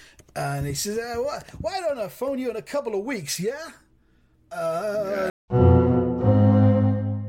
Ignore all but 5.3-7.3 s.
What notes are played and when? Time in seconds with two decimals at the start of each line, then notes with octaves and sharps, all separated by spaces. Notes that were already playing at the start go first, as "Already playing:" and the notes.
5.51 F2 B2
6.19 G#2 C4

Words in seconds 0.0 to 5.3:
and he says, uh, why, "Why don't I phone you in a couple of weeks? Yeah." Uh, Yeah.